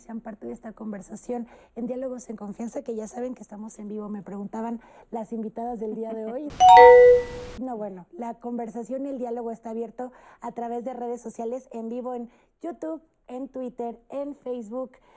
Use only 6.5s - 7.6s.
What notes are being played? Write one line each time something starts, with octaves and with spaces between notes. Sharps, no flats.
F#5
A#5
B4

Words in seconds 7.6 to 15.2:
No, bueno, la conversación y el diálogo está abierto a través de redes sociales en vivo en YouTube, en Twitter, en Facebook,